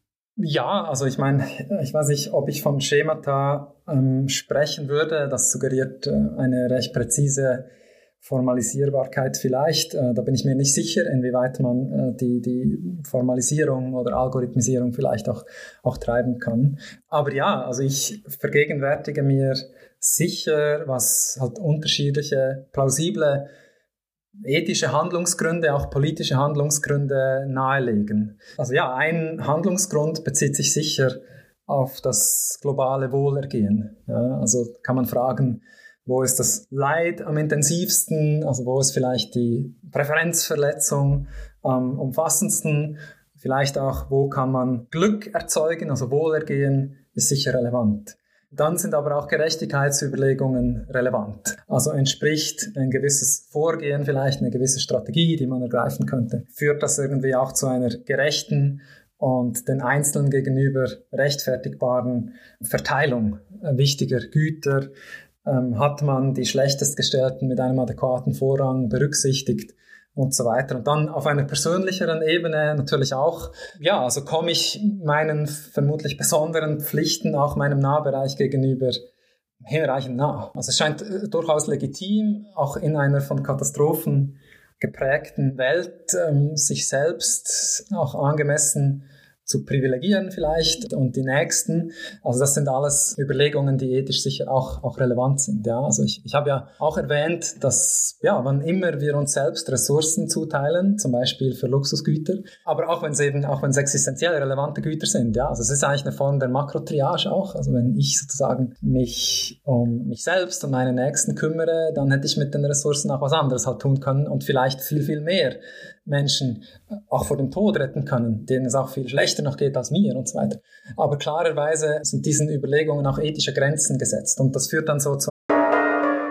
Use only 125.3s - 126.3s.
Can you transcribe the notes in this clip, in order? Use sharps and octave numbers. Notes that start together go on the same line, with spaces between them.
D4 G#4 A#4 C#5 D#5 E5
A4 B4 D#5 F5
D5
D4 C#5 D5